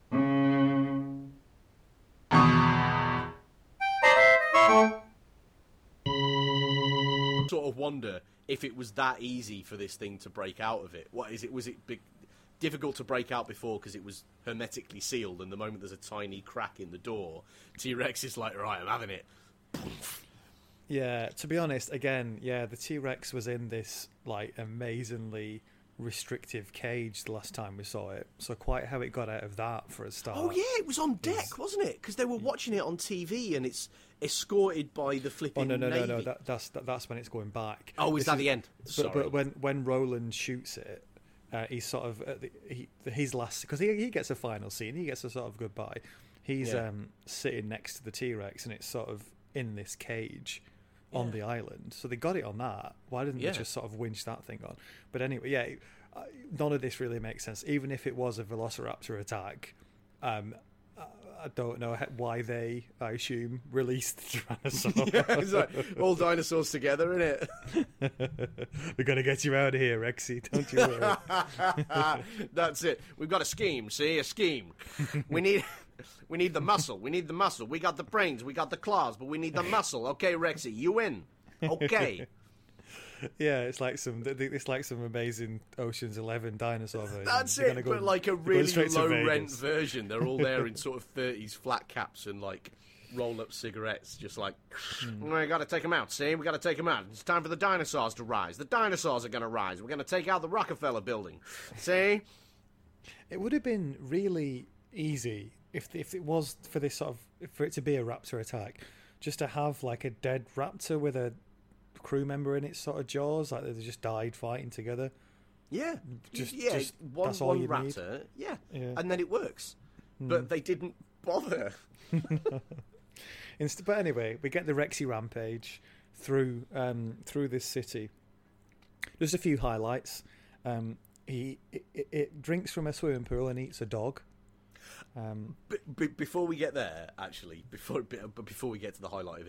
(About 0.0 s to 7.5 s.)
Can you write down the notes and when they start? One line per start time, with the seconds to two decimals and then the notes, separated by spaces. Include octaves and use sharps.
0.11 C#3
2.31 G#1 E2 B2 C#6 D#6
3.81 G5
4.03 C5 D5 D#5 A5 A#5 C6
4.16 C5 E5
4.40 D#5
4.54 E4 C#5 C6 C#6 E6
4.68 A3 G5 C#6
6.06 C#3 B5